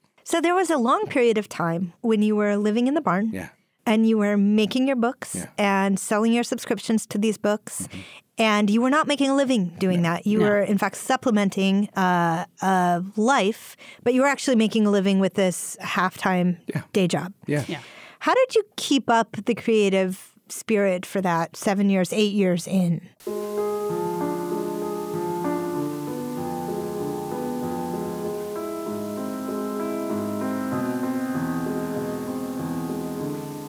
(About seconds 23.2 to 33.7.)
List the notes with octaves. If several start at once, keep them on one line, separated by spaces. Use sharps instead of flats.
G#3
G#4
F3
D4
G#3
G#4
F3
D4
D3
B3
F2
G#3
D3
B3
F2
G#3
G#3
E4
G#2
C4
G#3
E4
G#2
C4
B2
C4
E2
G#3
B2
C4
E2
G#3
D3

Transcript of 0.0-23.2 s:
So there was a long period of time when you were living in the barn. yeah. and you were making your books Yeah. and selling your subscriptions to these books, and you were not making a living doing that. You No. were, in fact, supplementing uh, a life, but you were actually making a living with this half-time day job. Yeah. Yeah. How did you keep up the creative spirit for that seven years, eight years in?